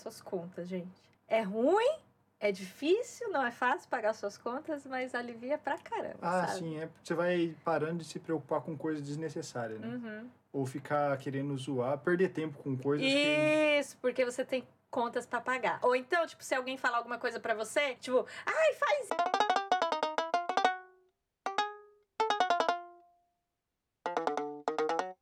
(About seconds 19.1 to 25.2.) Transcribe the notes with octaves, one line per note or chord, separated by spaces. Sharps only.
E4
F4
F#4
G4
G#4
F#4
G4
F#4
E4
D#4
D#4
E4
F4
F#4
G4
F#4
G4
G#4
A4
G#4
F#4
F4
E4
F4
F3
E3
D3
D3
D#3
D#3
E3
F#3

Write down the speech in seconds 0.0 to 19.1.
suas contas, gente. É ruim, é difícil, não é fácil pagar suas contas, mas alivia pra caramba, Ah, sabe? sim, é. Você vai parando de se preocupar com coisas desnecessárias, né? Uhum. Ou ficar querendo zoar, perder tempo com coisas que. Isso, porque você tem contas pra pagar. Ou então, tipo, se alguém falar alguma coisa pra você, tipo, ai, faz